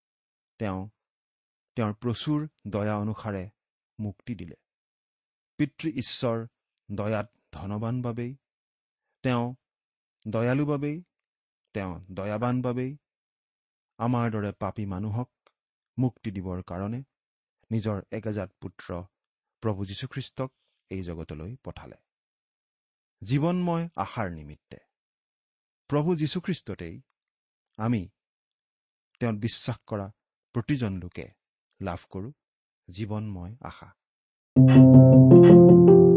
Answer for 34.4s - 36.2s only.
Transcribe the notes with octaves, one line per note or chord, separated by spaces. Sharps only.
C3
C3
C3
C3
F3
F3
F3
G4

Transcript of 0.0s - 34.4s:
তেওঁ তেওঁৰ প্ৰচুৰ দয়া অনুসাৰে মুক্তি দিলে। পিতৃ ঈশ্বৰ দয়াত ধনবান বাবেই তেওঁ দয়ালু বাবেই তেওঁ দয়াবান বাবেই আমাৰ দৰে পাপী মানুহক মুক্তি দিবৰ কাৰণে নিজৰ একেজাত পুত্ৰ প্ৰভু যীশুখ্ৰীষ্টক এই জগতলৈ পঠালে। জীৱনময় আশাৰ নিমিত্তে প্ৰভু যীশুখ্ৰীষ্টতেই আমি তেওঁত বিশ্বাস কৰা প্ৰতিজন লোকে লাভ কৰোঁ জীৱনময় আশা।